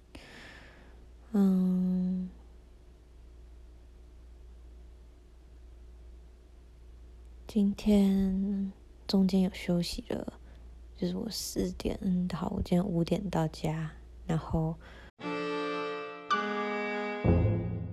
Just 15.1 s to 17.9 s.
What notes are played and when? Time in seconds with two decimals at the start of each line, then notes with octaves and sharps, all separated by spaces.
15.20 F3 D4 A4
16.31 G#3 B3 D6 F#6
17.24 A1 F2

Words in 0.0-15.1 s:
嗯，今天中间有休息了，就是我四点，嗯，好，我今天五点到家，然后